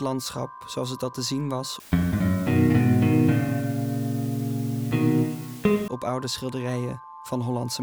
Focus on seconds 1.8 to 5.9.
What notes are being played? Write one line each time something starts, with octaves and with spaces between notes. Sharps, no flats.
F2
G#2
F#2
B2 D#3
A#2
G#2 B2
B2 D#3
A#2 C#3
B2 D#3
G#3